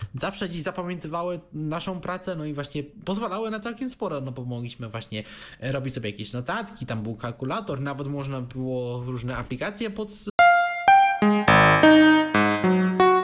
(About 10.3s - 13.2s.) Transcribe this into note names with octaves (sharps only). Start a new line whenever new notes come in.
F5
G5
G#3
G#1
D#4
G#2
F#3
F#4